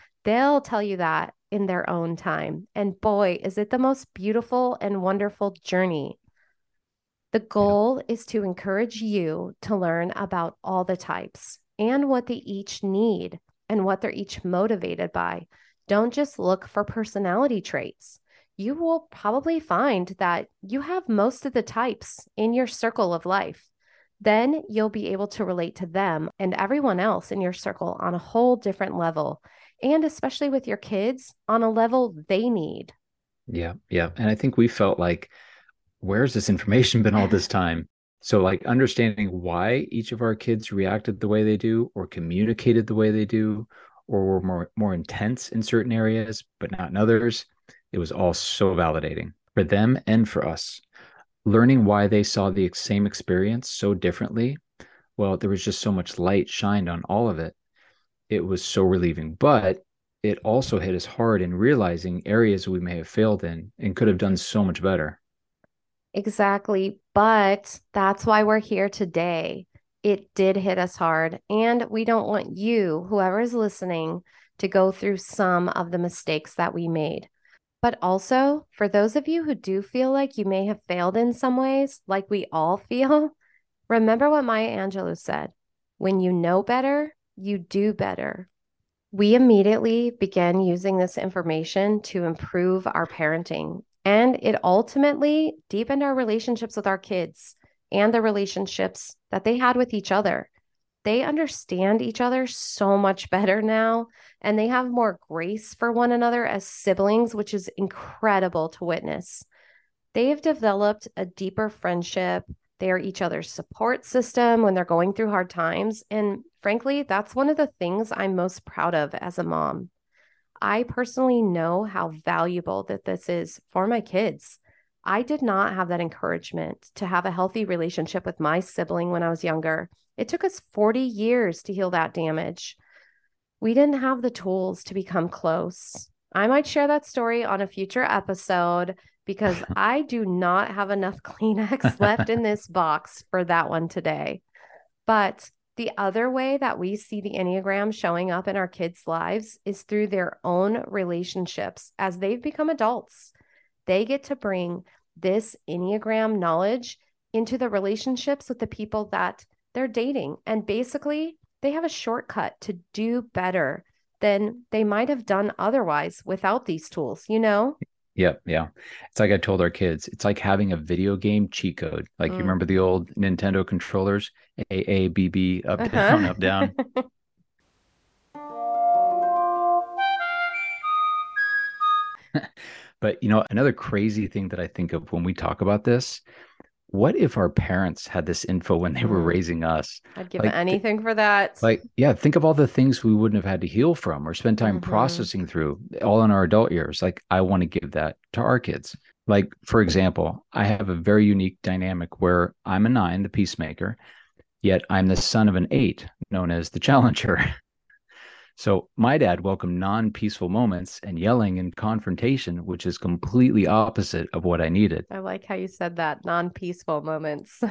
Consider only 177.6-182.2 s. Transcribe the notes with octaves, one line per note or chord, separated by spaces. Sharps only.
D4
A#3
F5
F#3
F4
C5
D6
F5
G5
F5
D7
D#6
G#6
D#6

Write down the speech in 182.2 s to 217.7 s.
but you know, another crazy thing that I think of when we talk about this, what if our parents had this info when they were mm. raising us? I'd give like, anything for that. Like, yeah, think of all the things we wouldn't have had to heal from or spend time mm-hmm. processing through all in our adult years. Like, I want to give that to our kids. Like, for example, I have a very unique dynamic where I'm a nine, the peacemaker, yet I'm the son of an eight, known as the challenger. so my dad welcomed non peaceful moments and yelling and confrontation, which is completely opposite of what I needed. I like how you said that non peaceful moments.